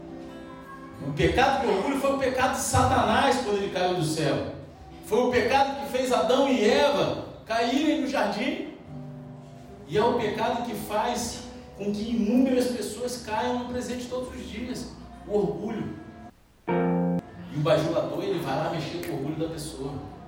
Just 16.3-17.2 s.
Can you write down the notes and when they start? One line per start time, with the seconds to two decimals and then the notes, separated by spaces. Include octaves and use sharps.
16.69 F2 F3 A#4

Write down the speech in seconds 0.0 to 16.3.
O pecado do orgulho foi o pecado de Satanás quando ele caiu do céu. Foi o pecado que fez Adão e Eva caírem no jardim. E é o pecado que faz com que inúmeras pessoas caiam no presente todos os dias. O orgulho.